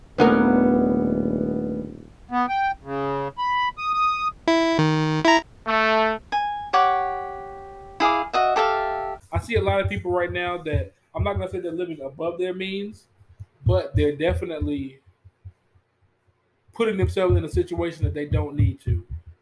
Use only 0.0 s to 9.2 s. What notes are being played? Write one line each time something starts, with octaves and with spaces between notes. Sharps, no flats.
D#1 D#2 A3 B3 D4 A#4 B4
B3
G5
C#3
B5
D#6
D#6
E4
D#3
E4 A#5
A3
G#5
G4 C#5 F#5 D6
E4 G#4 F5 D6
F#4 D#5 E5
G4 A4 E5 F5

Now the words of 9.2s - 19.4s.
I see a lot of people right now that i'm not going to say they're living above their means but they're definitely putting themselves in a situation that they don't need to